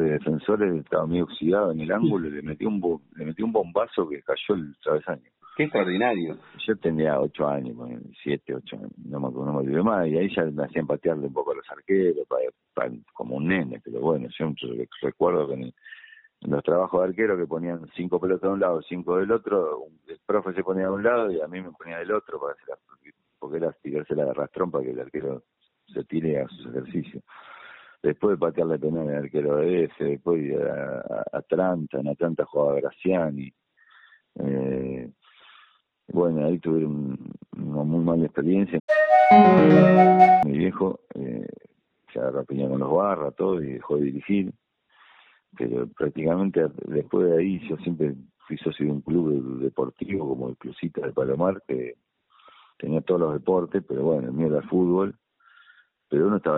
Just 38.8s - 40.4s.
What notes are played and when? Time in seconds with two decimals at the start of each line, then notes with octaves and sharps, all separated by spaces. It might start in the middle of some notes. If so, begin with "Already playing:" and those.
38.89 D#5
39.10 F#5
39.31 G#3
39.45 F#3
39.57 D#3
39.70 F#3 D#5
39.96 F#5
40.19 F#5